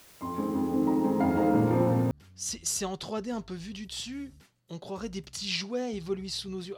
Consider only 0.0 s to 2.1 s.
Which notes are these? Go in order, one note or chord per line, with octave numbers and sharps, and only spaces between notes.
F2 C6
D#3 G#3 C4
F2
D#3 G#3 C4
F2 A#5
D#3 G#3 C4
F2 F5
D#3 G#3 C4 A#5
A#2
F3 C4
A#2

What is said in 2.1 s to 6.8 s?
C'est en 3D un peu vu du dessus. On croirait des petits jouets évoluer sous nos yeux.